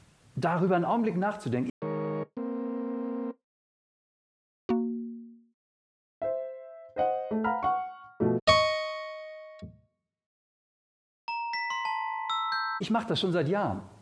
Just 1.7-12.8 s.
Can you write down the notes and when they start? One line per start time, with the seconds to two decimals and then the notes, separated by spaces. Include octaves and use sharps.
1.82 D#3 G#3 A#4 C#5
2.37 A#3 C4
4.69 A#3 F#4
6.22 C5 E5
6.96 C5 D#5 F#5
7.31 A3
7.44 F5 F#5 A#5 B5 F6
7.63 F#5 C#6
8.20 B2 F3 A3
8.48 D#5 C#6
11.28 A#5
11.53 B6
11.70 C6
11.85 A5
12.30 E6
12.52 G6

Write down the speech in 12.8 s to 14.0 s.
Ich mache das schon seit Jahren